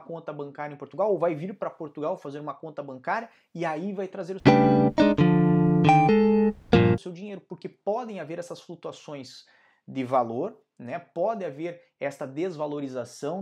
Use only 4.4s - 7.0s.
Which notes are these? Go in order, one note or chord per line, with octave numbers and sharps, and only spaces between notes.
C#3 G3 A3 D4 B4 G5
G#3 D4 D#4
D3 F3
D3 D#3 G5
G#3 A4
G2 A#2 F3 A#3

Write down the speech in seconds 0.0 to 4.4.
conta bancária em Portugal ou vai vir para Portugal fazer uma conta bancária e aí vai trazer o